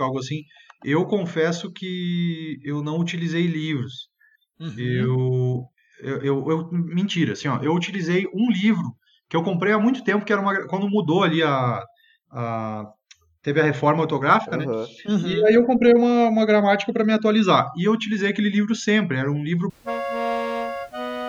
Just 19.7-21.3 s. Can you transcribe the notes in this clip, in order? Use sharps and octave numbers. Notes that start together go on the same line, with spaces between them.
A#3 C#5 F5
A#3
B3 D#5 F#5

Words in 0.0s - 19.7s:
algo assim. Eu confesso que eu não utilizei livros. Uhum. Eu, eu, eu, eu- mentira, assim, ó, eu utilizei um livro que eu comprei há muito tempo, que era uma, quando mudou ali a, a teve a reforma ortográfica, né? Aham. Uhum. E aí eu comprei uma, uma gramática para me atualizar. E eu utilizei aquele livro sempre. Era um livro